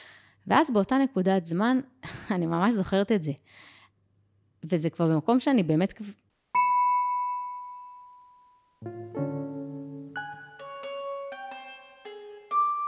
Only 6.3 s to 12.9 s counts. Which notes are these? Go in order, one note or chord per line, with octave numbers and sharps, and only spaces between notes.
B5 C#7 E7
A2 F4
D3 C#4 A4
G#5 F#6
C#5
C#5
G5
C5
G#4
D6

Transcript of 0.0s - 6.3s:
ואז באותה נקודת זמן, אני ממש זוכרת את זה. וזה כבר במקום שאני באמת